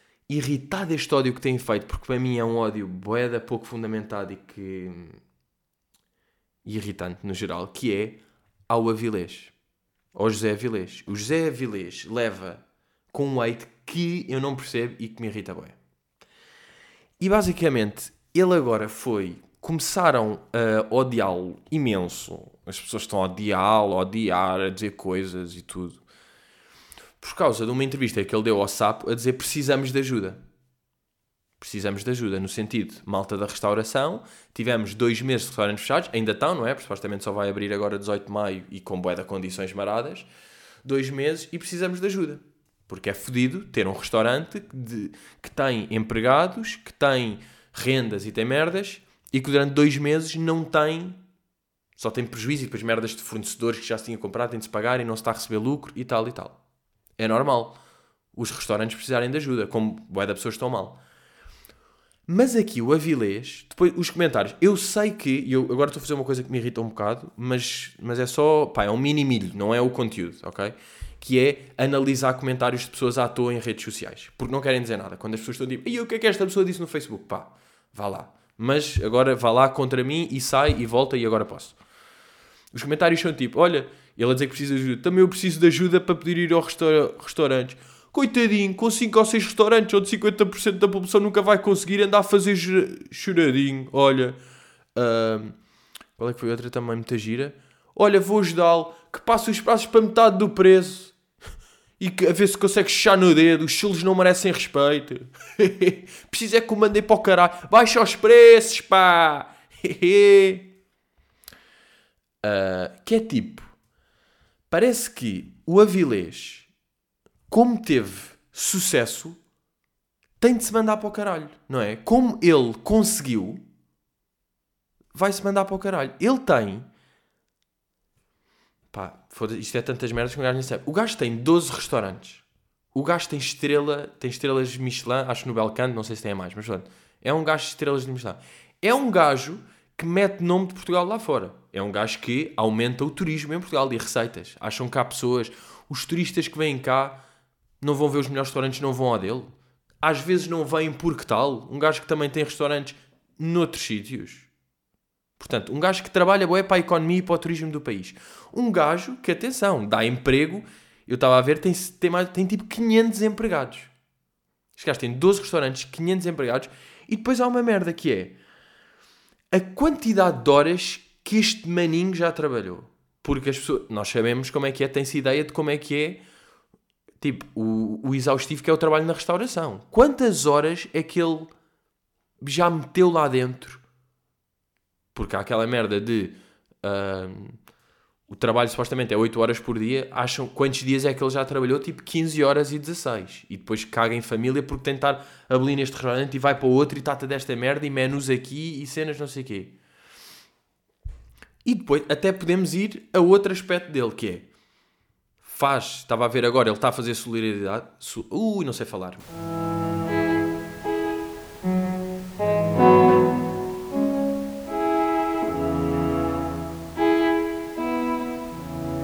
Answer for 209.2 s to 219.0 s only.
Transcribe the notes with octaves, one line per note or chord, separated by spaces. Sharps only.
G#2 E3
E4 G#4
E4 G#4
F#3
G#2 E3 G#3
F#3 B3
G#3 C#4
E4 G#4
E2 C#3 E3
E4 G#4
B3 E4
E2 C#3 E3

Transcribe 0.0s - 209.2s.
irritado este ódio que tem feito, porque para mim é um ódio boeda pouco fundamentado e que. Irritante no geral, que é ao Avilés. Ao José Avilés. O José Avilés leva com um hate que eu não percebo e que me irrita bem. E basicamente, ele agora foi. Começaram a odiá-lo imenso. As pessoas estão a odiá-lo, a odiar, a dizer coisas e tudo. Por causa de uma entrevista que ele deu ao Sapo a dizer precisamos de ajuda. Precisamos de ajuda, no sentido, malta da restauração, tivemos dois meses de restaurantes fechados, ainda estão, não é? Porque supostamente só vai abrir agora 18 de maio e com boé de condições maradas. Dois meses e precisamos de ajuda. Porque é fodido ter um restaurante de, que tem empregados, que tem rendas e tem merdas, e que durante dois meses não tem. Só tem prejuízo e depois merdas de fornecedores que já se tinha comprado, tem de se pagar e não se está a receber lucro e tal e tal. É normal os restaurantes precisarem de ajuda, como boé da pessoas estão mal. Mas aqui o Avilés, depois os comentários, eu sei que, eu agora estou a fazer uma coisa que me irrita um bocado, mas, mas é só, pá, é um mini milho, não é o conteúdo, ok? que é analisar comentários de pessoas à toa em redes sociais. Porque não querem dizer nada. Quando as pessoas estão tipo, e o que é que esta pessoa disse no Facebook? Pá, vá lá. Mas agora vá lá contra mim e sai e volta e agora posso. Os comentários são tipo, olha, ele a dizer que precisa de ajuda. Também eu preciso de ajuda para poder ir ao restaur restaurante. Coitadinho, com 5 ou 6 restaurantes, onde 50% da população nunca vai conseguir andar a fazer choradinho. Olha, qual é que foi outra também muita gira? Olha, vou ajudá-lo, que passe os prazos para metade do preço e que, a ver se consegue chá no dedo. Os chilos não merecem respeito. Precisa é que o mandei para o caralho. Baixa os preços, pá. uh, que é tipo, parece que o Avilés, como teve sucesso, tem de se mandar para o caralho, não é? Como ele conseguiu, vai-se mandar para o caralho. Ele tem Pá, isto é tantas merdas que o gajo nem sabe. O gajo tem 12 restaurantes. O gajo tem estrela, tem estrelas Michelin, acho no Belcanto, não sei se tem mais, mas pronto. É um gajo de estrelas de Michelin. É um gajo que mete nome de Portugal lá fora. É um gajo que aumenta o turismo em Portugal e receitas. Acham que há pessoas, os turistas que vêm cá não vão ver os melhores restaurantes, não vão a dele. Às vezes não vêm porque tal. Um gajo que também tem restaurantes noutros sítios. Portanto, um gajo que trabalha bué para a economia e para o turismo do país. Um gajo que, atenção, dá emprego. Eu estava a ver, tem, tem, mais, tem tipo 500 empregados. Este gajo tem 12 restaurantes, 500 empregados. E depois há uma merda que é a quantidade de horas que este maninho já trabalhou. Porque as pessoas, nós sabemos como é que é, tem-se ideia de como é que é tipo, o, o exaustivo que é o trabalho na restauração. Quantas horas é que ele já meteu lá dentro porque há aquela merda de uh, o trabalho supostamente é 8 horas por dia, acham quantos dias é que ele já trabalhou? Tipo 15 horas e 16. E depois caga em família porque tentar abolir neste restaurante e vai para outro e trata desta merda e menus aqui e cenas não sei o quê. E depois até podemos ir a outro aspecto dele que é faz, estava a ver agora, ele está a fazer solidariedade. Ui, não sei falar.